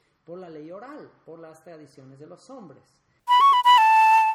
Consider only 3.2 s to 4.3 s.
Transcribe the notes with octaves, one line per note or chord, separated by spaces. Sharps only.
B5
C#6
B5
B5
A5